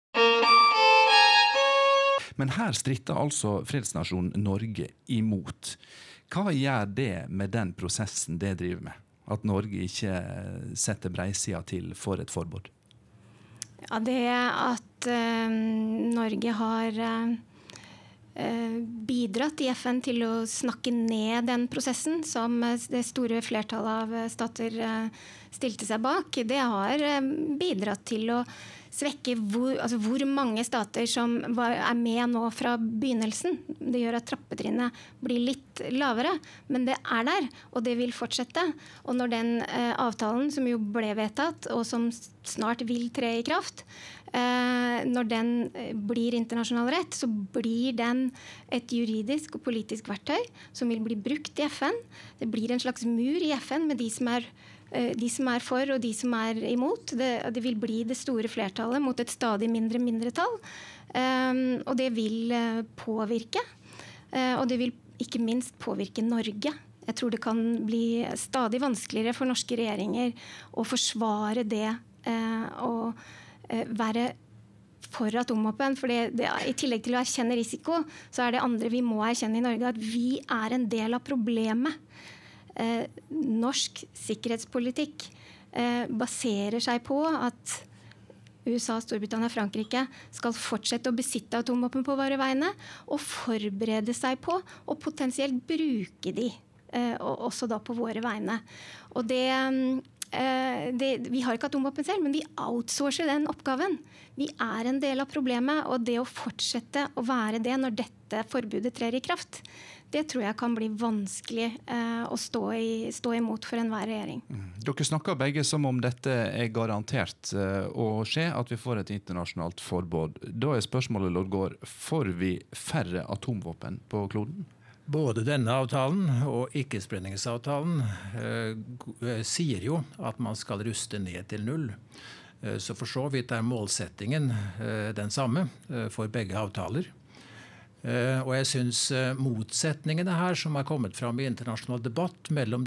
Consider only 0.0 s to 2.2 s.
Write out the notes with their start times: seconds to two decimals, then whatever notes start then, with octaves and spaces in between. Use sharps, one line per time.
0.15 A#3
0.45 D6
0.74 A4 C5
1.09 G#5 A#5
1.54 C#5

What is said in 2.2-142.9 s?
Men her stritter altså fredsnasjonen Norge imot. Hva gjør det med den prosessen det driver med? At Norge ikke setter breisida til for et forbud? Ja, det at eh, Norge har eh, bidratt i FN til å snakke ned den prosessen som det store flertallet av stater stilte seg bak, det har bidratt til å svekke hvor, altså hvor, mange stater som er med nå fra begynnelsen. Det gjør at trappetrinnet blir litt lavere, men det er der, og det vil fortsette. Og når den eh, avtalen, som jo ble vedtatt, og som snart vil tre i kraft, eh, når den eh, blir internasjonal rett, så blir den et juridisk og politisk verktøy som vil bli brukt i FN. Det blir en slags mur i FN med de som er de som er for og de som er imot. Det, det vil bli det store flertallet mot et stadig mindre mindretall. Um, og det vil eh, påvirke. Uh, og det vil ikke minst påvirke Norge. Jeg tror det kan bli stadig vanskeligere for norske regjeringer å forsvare det og være for atomvåpen. For I tillegg til å erkjenne risiko, så er det andre vi må erkjenne i Norge, at vi er en del av problemet eh, norsk sikkerhetspolitikk eh, baserer seg på at USA, Storbritannia og Frankrike skal fortsette å besitte atomvåpen på våre vegne, og forberede seg på å potensielt bruke de, eh, også da på våre vegne. Og det, eh, det, vi har ikke atomvåpen selv, men vi outsourcer den oppgaven. Vi er en del av problemet, og det å fortsette å være det når dette forbudet trer i kraft, det tror jeg kan bli vanskelig eh, å stå, i, stå, imot for enhver regjering. Mm. Dere snakker begge som om dette er garantert eh, å skje, at vi får et internasjonalt forbud. Da er spørsmålet, Lord Gård, får vi færre atomvåpen på kloden? Både denne avtalen og ikkespredningsavtalen eh, eh, sier jo at man skal ruste ned til null. Eh, så for så vidt er målsettingen eh, den samme for begge avtaler. Eh, og jeg syns eh, motsetningene her som er kommet fram i internasjonal debatt mellom